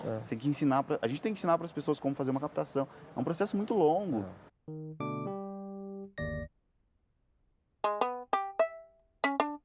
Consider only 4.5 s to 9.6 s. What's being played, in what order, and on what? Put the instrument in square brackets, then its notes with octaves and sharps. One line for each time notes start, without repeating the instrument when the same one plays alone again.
[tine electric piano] D#3
B2 D3 A3 D4 D6
G3 G4
G1 D#2 D5 A#6
[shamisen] G#3
B3
G4
E5
C#4
D4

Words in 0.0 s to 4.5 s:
É. Você tem que ensinar pra, a gente tem que ensinar para as pessoas como fazer uma captação. É um processo muito longo.